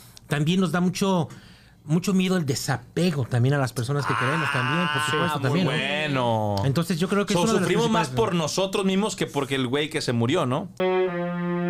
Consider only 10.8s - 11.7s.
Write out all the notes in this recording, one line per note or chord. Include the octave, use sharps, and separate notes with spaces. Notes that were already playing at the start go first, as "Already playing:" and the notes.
Already playing: F#3
F3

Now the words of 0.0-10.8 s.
También nos da mucho, mucho miedo el desapego también a las personas que queremos también, por supuesto, Ah, muy también. ¿no? bueno. Entonces yo creo que So, es una de las sufrimos más por nosotros mismos que porque el güey que se murió, ¿no?